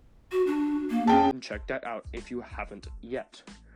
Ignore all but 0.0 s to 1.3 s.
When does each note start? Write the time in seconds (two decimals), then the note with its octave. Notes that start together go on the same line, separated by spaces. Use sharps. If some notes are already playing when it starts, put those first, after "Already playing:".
0.32 F#4
0.47 D4
0.90 A#3
1.07 C#4 G#4 G5 A5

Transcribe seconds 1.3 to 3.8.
and check that out if you haven't yet.